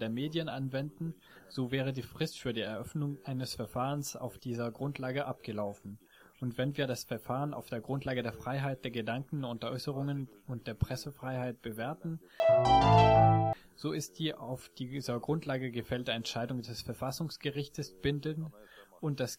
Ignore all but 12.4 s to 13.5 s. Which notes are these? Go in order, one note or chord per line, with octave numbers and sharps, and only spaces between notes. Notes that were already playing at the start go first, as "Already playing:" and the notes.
Already playing: E5
B2
A1 G5 B5
A2 E3 F5 A5
F5
A1 E5 G5
A2 E3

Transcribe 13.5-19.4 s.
so ist die auf dieser Grundlage gefällte Entscheidung des Verfassungsgerichtes bindend und das